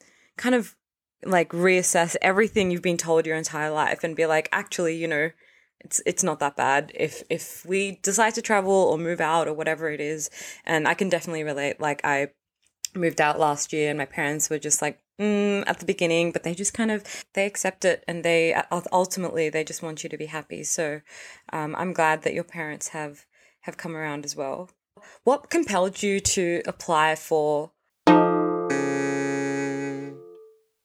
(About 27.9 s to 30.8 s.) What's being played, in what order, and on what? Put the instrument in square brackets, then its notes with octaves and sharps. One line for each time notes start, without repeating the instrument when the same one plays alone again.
[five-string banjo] F3 [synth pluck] D#4 [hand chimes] A4 D6 D#6
[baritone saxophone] C#3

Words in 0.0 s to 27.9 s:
kind of like reassess everything you've been told your entire life and be like actually you know it's it's not that bad. If if we decide to travel or move out or whatever it is and I can definitely relate. Like I moved out last year and my parents were just like mm, at the beginning but they just kind of they accept it and they ultimately they just want you to be happy. So um, i'm glad that your parents have have come around as well. What compelled you to apply for